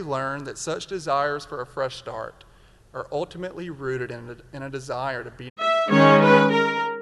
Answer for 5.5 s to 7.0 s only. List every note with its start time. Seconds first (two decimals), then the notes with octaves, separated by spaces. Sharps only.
5.59 E5
5.90 D#3 G#3 C#4 C#5
6.22 B4
6.52 A#4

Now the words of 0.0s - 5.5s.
learn that such desires for a fresh start are ultimately rooted in a, in a desire to be